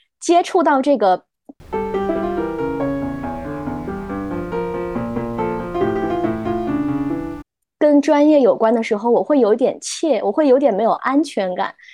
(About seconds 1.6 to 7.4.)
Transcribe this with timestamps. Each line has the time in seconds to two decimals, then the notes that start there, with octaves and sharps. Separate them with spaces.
1.73 G3 A4
1.94 G3 G4
2.09 E4
2.15 G3
2.23 F4
2.37 E3 A#4
2.58 C#3 A#4
2.80 C#3 C#5
3.02 E2
3.23 E2
3.44 D3
3.66 E2
3.87 G3
4.09 G2
4.31 F3
4.52 F3 A#4
4.74 F3
4.95 A#2
5.16 A#2
5.38 F3 A4
5.59 F3
5.74 F4
5.81 A2 G4
5.95 G4
6.03 E3
6.10 F4
6.24 A2 E4
6.45 A2 F4
6.67 C#3 D4
6.88 C#3
7.10 E3